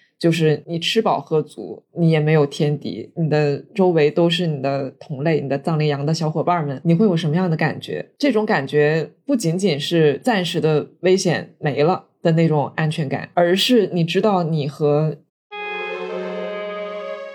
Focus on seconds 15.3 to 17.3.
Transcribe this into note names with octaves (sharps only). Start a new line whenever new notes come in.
F#3 G#4 A4 C5
G#3
C#5